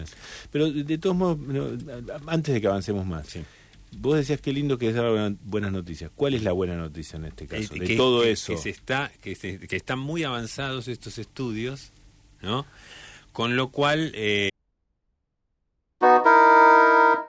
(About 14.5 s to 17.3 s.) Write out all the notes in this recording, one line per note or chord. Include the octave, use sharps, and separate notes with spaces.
B3 D#4 F#4
D#4 E4 A#4